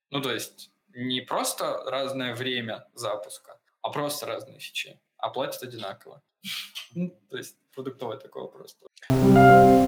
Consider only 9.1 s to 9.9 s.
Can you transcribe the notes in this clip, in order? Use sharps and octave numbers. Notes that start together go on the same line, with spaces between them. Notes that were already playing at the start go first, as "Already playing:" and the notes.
Already playing: C3
G3
F5
C4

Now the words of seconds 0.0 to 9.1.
Ну, то есть не просто разное время запуска, а просто разные фичи, а платят одинаково. Ну, то есть продуктовый такой вопрос.